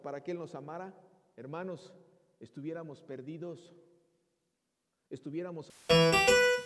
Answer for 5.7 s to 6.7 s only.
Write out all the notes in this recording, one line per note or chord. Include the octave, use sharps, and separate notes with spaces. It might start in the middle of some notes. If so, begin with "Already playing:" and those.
E3
G4
B4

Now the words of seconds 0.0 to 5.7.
para que Él nos amara, hermanos, estuviéramos perdidos, estuviéramos